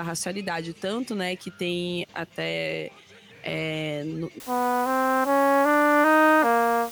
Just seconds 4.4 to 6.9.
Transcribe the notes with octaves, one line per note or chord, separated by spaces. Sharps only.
B3
C4
C#4
D4
D#4
A#3